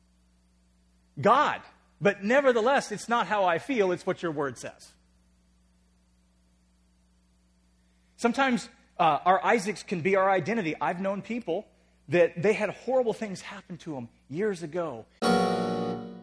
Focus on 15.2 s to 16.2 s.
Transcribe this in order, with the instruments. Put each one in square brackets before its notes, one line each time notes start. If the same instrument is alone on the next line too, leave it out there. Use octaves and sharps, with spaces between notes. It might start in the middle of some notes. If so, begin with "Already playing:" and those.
[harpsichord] A#1 F#3 B3 A#4 C#6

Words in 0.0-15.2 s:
God. But nevertheless, it's not how I feel, it's what your word says. Sometimes uh, our Isaacs can be our identity. I've known people that they had horrible things happen to them years ago.